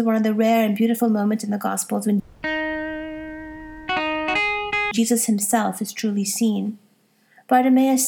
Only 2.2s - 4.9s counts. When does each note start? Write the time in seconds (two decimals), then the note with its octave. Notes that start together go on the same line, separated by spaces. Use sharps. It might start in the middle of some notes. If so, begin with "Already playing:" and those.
2.44 D#4
3.89 F#4
3.97 D#4
4.28 F#4
4.35 G#4
4.73 G#4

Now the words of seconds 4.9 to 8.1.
Jesus himself is truly seen. Bartimaeus